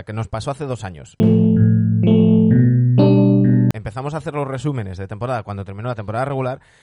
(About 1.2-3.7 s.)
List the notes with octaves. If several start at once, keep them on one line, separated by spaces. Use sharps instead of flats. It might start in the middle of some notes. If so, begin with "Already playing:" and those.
Already playing: A2 F3 A3
A2
F3 A3
B2
G3 D4
B2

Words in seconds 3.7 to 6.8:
Empezamos a hacer los resúmenes de temporada cuando terminó la temporada regular